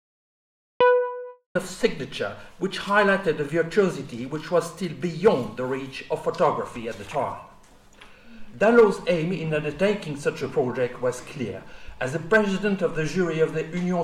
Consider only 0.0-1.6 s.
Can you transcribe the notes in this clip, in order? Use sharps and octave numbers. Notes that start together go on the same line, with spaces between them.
B4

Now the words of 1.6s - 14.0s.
of signature which highlighted a virtuosity which was still beyond the reach of photography at the time. Dalloz's aim in undertaking such a project was clear. As the president of the jury of the Union